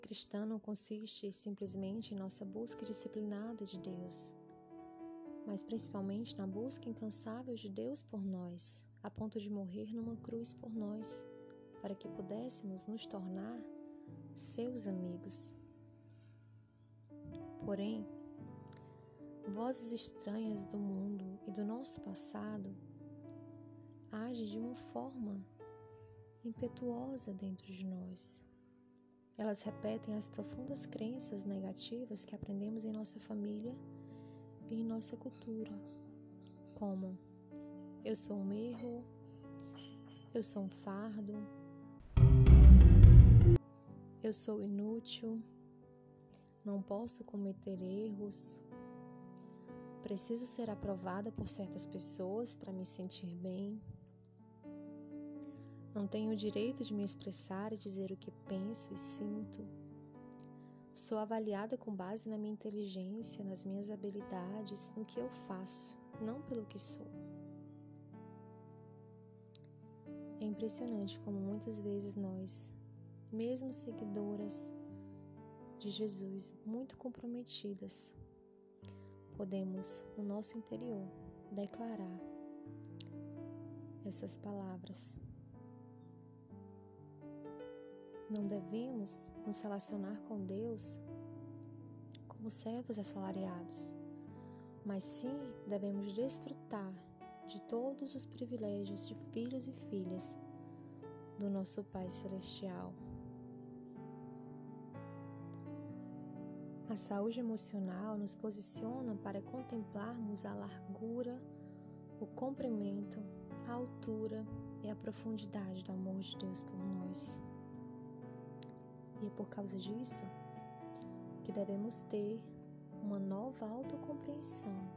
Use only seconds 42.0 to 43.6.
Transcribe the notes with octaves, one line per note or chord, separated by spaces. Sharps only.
C3
C2
F#3
G1
A#2
F#2
F4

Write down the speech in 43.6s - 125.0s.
eu sou inútil, não posso cometer erros, preciso ser aprovada por certas pessoas para me sentir bem. Não tenho o direito de me expressar e dizer o que penso e sinto. Sou avaliada com base na minha inteligência, nas minhas habilidades, no que eu faço, não pelo que sou. É impressionante como muitas vezes nós, mesmo seguidoras de Jesus, muito comprometidas, podemos, no nosso interior, declarar essas palavras. Não devemos nos relacionar com Deus como servos assalariados, mas sim devemos desfrutar de todos os privilégios de filhos e filhas do nosso Pai Celestial. A saúde emocional nos posiciona para contemplarmos a largura, o comprimento, a altura e a profundidade do amor de Deus por nós. E é por causa disso que devemos ter uma nova autocompreensão